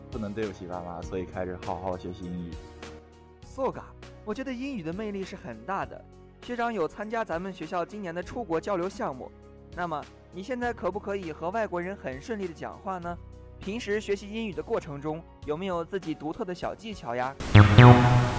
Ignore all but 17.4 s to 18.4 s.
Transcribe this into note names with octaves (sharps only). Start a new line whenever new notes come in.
G#2
B2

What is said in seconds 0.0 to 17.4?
不能对不起爸妈，所以开始好好学习英语。So ga，我觉得英语的魅力是很大的。学长有参加咱们学校今年的出国交流项目，那么你现在可不可以和外国人很顺利的讲话呢？平时学习英语的过程中，有没有自己独特的小技巧呀？